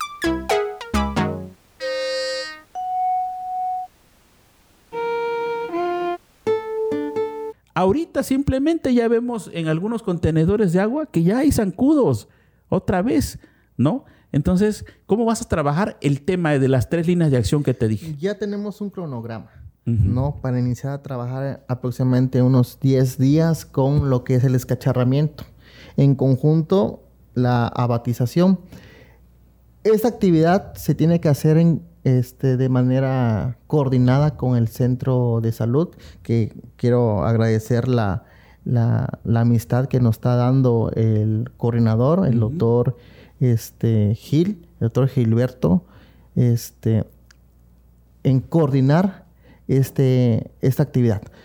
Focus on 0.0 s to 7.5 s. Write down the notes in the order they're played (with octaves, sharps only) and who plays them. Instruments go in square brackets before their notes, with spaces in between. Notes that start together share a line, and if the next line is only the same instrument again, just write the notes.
[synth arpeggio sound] D6
C2 E4 G#6
G#4 A#4 E5 F#5
A#4
C#2 G#3 G#5 B5 D6 E6
F#2 D#3 F#3 G#3
[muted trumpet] D#4 [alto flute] C5
[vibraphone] F#5
[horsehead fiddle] A#4
F4
[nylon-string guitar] A4
D4
A4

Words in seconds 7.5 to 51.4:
Ahorita simplemente ya vemos en algunos contenedores de agua que ya hay zancudos, otra vez, ¿no? Entonces, ¿cómo vas a trabajar el tema de las tres líneas de acción que te dije? Ya tenemos un cronograma, ¿no? Para iniciar a trabajar aproximadamente unos 10 días con lo que es el escacharramiento. En conjunto, la abatización. Esta actividad se tiene que hacer en este, de manera coordinada con el centro de salud, que quiero agradecer la, amistad que nos está dando el coordinador, el doctor este, Gil, el doctor Gilberto. Este, en coordinar este, esta actividad,